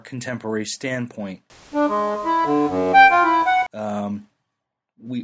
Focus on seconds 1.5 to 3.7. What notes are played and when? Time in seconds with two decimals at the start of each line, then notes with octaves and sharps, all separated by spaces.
1.74 D4
1.89 G#3
2.25 E4
2.45 D3
2.68 F#2
2.94 G5
3.11 F4
3.24 E4
3.46 F#5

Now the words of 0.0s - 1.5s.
contemporary standpoint?